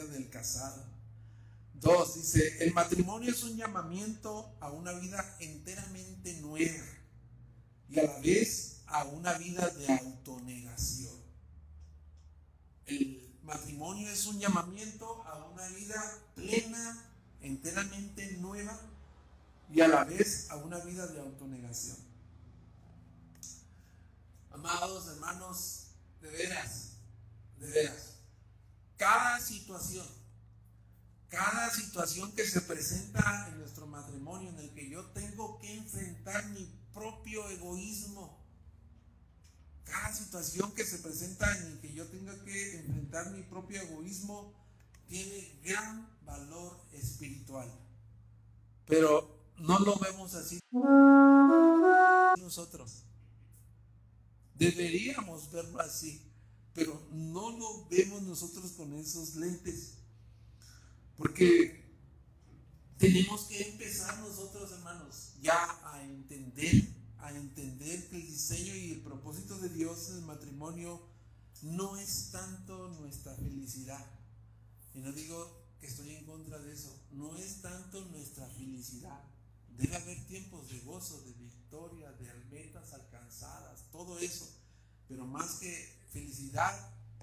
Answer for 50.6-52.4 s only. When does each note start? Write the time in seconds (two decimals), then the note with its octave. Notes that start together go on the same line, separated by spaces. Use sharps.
50.73 B3
50.80 C#4
51.47 E4
51.73 E4
51.81 F#4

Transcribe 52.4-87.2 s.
nosotros. Deberíamos verlo así, pero no lo vemos nosotros con esos lentes. Porque tenemos que empezar nosotros, hermanos, ya a entender, a entender que el diseño y el propósito de Dios en el matrimonio no es tanto nuestra felicidad. Y no digo que estoy en contra de eso, no es tanto nuestra felicidad. Debe haber tiempos de gozo, de victoria, de metas alcanzadas, todo eso. Pero más que felicidad